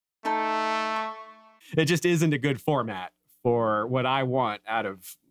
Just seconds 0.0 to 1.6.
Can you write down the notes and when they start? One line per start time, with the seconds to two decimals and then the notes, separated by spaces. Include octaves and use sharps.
0.25 A3 D#4 A4
0.96 C#6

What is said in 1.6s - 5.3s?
it just isn't a good format for what I want out of